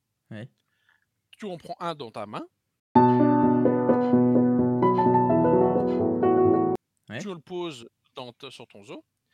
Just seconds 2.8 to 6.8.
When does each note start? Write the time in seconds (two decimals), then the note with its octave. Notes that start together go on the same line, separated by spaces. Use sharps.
2.95 B2 A5
3.19 D4
3.43 B2
3.65 B3
3.89 B3
4.13 B2
4.35 B3
4.59 B2
4.82 F#3 B5
4.98 A5
5.06 B2
5.14 A5
5.29 E2 E5
5.44 B4
5.53 F#3
5.61 F#4
5.75 B3
5.99 A2
6.22 A2 F#4
6.37 F#4
6.45 A2
6.54 F#4